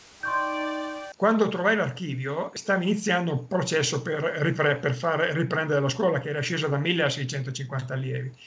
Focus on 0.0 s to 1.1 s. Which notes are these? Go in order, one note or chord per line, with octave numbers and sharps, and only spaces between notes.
D#4 D5 G5 C6 C#6 G6